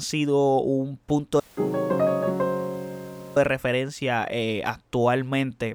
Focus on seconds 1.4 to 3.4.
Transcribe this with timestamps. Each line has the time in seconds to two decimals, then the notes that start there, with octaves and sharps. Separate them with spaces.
1.57 C3 D#3 F#3 G#4
1.74 C#5
1.90 C#3 F#3 C5
2.00 D#5
2.07 C#5
2.22 C#3 F#3 C#5
2.40 C5